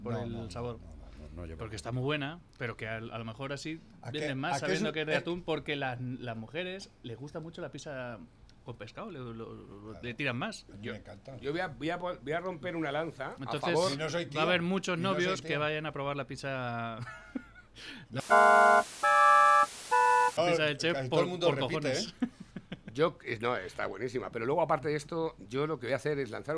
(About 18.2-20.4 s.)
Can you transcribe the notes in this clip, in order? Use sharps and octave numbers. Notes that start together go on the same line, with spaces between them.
G#3 A#3 F5 F#5
D5 G#5 D6 E6
B4 A5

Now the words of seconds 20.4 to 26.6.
No, pizza del chef por, todo el mundo por repite, cojones. ¿eh? Yo, eh, no, está buenísima. Pero luego, aparte de esto, yo lo que voy a hacer es lanzar